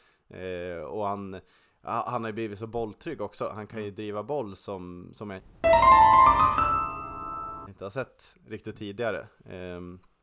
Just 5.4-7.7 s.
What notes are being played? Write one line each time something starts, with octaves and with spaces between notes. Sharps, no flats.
E5
A#5
C6
A5
B5
C6
D6
D#6
E6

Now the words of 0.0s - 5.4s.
Eh, och han, han har ju blivit så bolltrygg också, han kan ju driva boll som, som jag